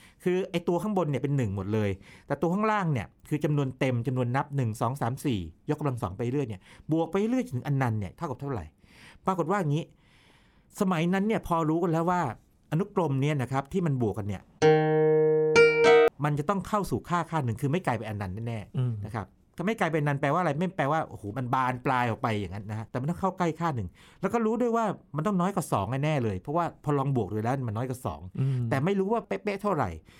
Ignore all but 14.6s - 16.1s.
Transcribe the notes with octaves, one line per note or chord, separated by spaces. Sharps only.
D#3
A#4
D#4 E5 F#5